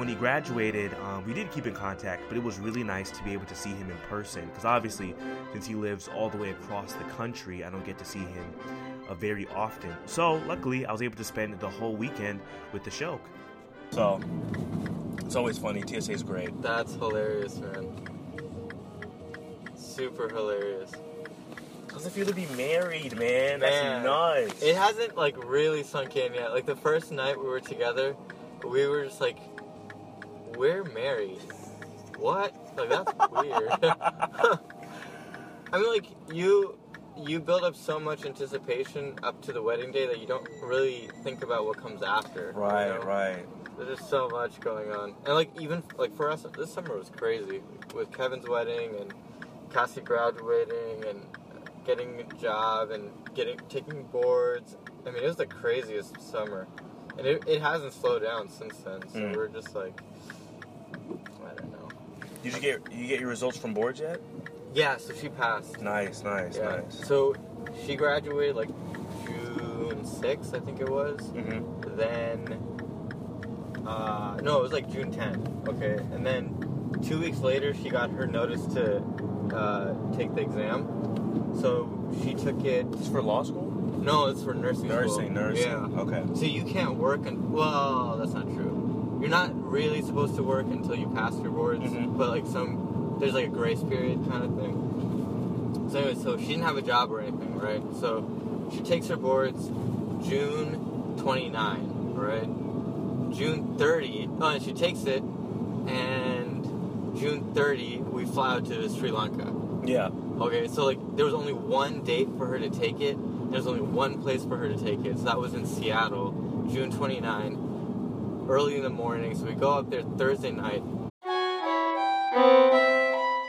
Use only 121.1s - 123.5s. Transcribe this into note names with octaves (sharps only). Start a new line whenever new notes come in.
F#4 G#5
E4 C#5
G5
B3 C4
C4 E5
B5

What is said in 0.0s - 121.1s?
when he graduated, um, we did keep in contact, but it was really nice to be able to see him in person. Because obviously, since he lives all the way across the country, I don't get to see him uh, very often. So, luckily, I was able to spend the whole weekend with Ashok. So, it's always funny. TSA is great. That's hilarious, man. Super hilarious. How's it feel to be married, man? That's Man, nuts. It hasn't like really sunk in yet. Like the first night we were together, we were just like, we're married. What? Like that's weird. I mean, like you, you build up so much anticipation up to the wedding day that you don't really think about what comes after. you right, know? right. There's just so much going on, and like even like for us, this summer was crazy with Kevin's wedding and Cassie graduating and getting a job and getting taking boards. I mean, it was the craziest summer, and it, it hasn't slowed down since then. So Mm. we're just like, I don't know. Did you get you get your results from boards yet? Yeah, so she passed. Nice, nice, Yeah. nice. So she graduated like June 6th, I think it was. Mm-hmm. Then, uh, no, it was like June 10th. Okay, and then two weeks later, she got her notice to uh, take the exam. So she took it. It's for law school. No, it's for nursing. school. Nursing, nursing. Yeah. Okay. So you can't work and well, that's not true. You're not really supposed to work until you pass your boards, Mhm. but like some there's like a grace period kind of thing. So anyway, so she didn't have a job or anything, right? So she takes her boards June 29, right? June 30, oh, and she takes it, and June 30 we fly out to Sri Lanka. Yeah. Okay, so like there was only one date for her to take it. There's only one place for her to take it. So that was in Seattle, June 29, early in the morning. So we go up there Thursday night,